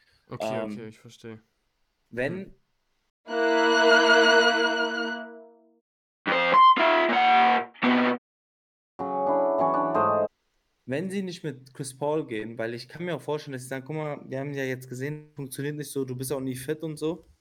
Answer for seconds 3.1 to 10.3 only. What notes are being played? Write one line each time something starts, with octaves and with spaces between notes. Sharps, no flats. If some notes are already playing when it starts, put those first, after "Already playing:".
A#3 E4 F#6
F2 C5
C6
F4 E5
A#2 F#5
C3 B3
C#3 F#3
D4 E4
E3 F#3 C#4 C#5
D4
G#2 A3 C5 D#5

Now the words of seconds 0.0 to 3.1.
Okay, ähm, okay, ich verstehe. Wenn, hm.